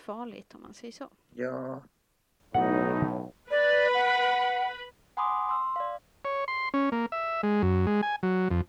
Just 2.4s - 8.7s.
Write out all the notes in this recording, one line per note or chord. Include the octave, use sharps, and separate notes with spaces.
B1 A2 D#4 F#5
B4 D5 B5
F#5
F#5 G#5 B5 C6 D6 D#6
C6 E6
D5 F5
C#5
C6
C#4
A#3
E5
G#3
F#2
G#3
G#5
F#3
F2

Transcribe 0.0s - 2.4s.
farligt om man säger så. ja.